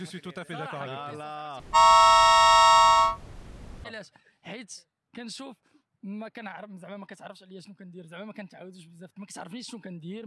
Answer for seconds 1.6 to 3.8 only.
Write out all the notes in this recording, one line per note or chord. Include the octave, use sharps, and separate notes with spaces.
E5 A#5 C#6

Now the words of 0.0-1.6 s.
d'accord avec كيبان toi. لك.